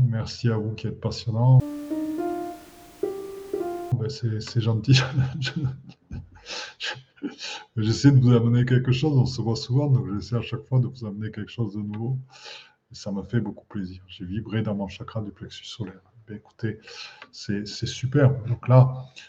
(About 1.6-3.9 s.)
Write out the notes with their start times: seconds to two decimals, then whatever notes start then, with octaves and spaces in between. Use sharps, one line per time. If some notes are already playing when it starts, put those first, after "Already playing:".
Already playing: D4
1.90 D#4
2.18 F4
3.03 G4
3.53 G4
3.60 F4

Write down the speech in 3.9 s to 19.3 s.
Ben, c'est gentil. J'essaie de vous amener quelque chose. On se voit souvent, donc j'essaie à chaque fois de vous amener quelque chose de nouveau. Ça m'a fait beaucoup plaisir. J'ai vibré dans mon chakra du plexus solaire. Ben, écoutez, c'est super. Donc là,